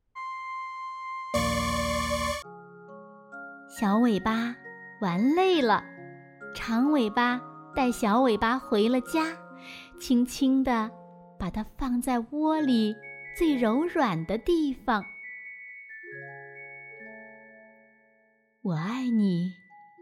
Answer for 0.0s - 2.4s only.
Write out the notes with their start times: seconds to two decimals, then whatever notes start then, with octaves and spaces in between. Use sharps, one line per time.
0.15 C6
1.34 A#1 D#2 A#3 D5 C#6